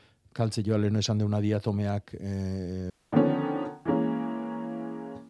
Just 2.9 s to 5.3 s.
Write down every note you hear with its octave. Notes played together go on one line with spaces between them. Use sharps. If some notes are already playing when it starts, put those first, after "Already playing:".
D3 D#3 F3 B3 C#4
E3 G#3 A#3 C#4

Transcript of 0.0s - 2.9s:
kaltze joa leheno esan deuna diatomeak e,